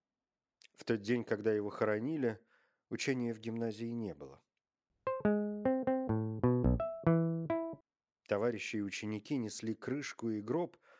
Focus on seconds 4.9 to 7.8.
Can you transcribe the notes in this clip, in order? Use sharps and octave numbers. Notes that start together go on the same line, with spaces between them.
C5
G#3
C4
C4
A2
B2
B1
E5
E3
E4